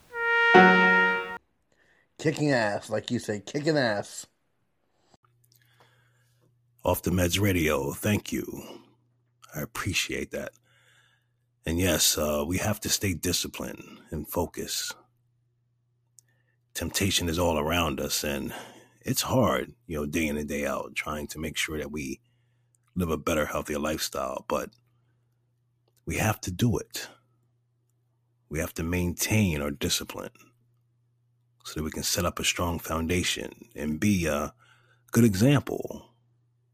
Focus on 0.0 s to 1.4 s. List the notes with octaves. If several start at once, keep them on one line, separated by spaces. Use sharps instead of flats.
A#4
F#3 F#4 F#5